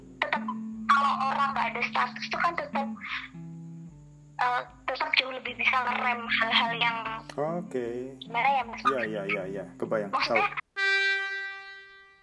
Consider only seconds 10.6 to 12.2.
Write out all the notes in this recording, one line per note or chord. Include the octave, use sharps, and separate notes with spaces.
G4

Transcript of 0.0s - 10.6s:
tetap kalau orang nggak ada status itu kan tetap eh, tetap jauh lebih bisa ngerem hal-hal yang oke. Gimana ya mas? Ya ya ya ya. Kebayang. Tahu. Maksudnya?